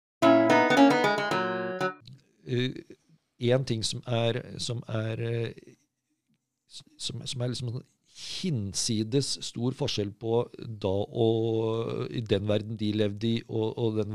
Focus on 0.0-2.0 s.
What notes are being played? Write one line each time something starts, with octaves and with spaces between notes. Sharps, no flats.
A#2 C#4 E4
B3 D#4
B3
A#3 C#4
B3 D#4
G#3
G#3
A#2 F#3
F#3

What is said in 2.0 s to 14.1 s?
uh, en ting som er, som er, som, som er liksom sånn hinsides stor forskjell på da og i den verden de levde i, og, og, den